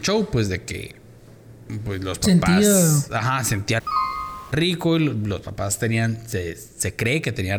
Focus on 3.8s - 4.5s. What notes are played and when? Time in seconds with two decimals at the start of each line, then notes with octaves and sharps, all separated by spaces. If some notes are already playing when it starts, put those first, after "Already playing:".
3.87 D#6
3.91 C#6
3.96 C6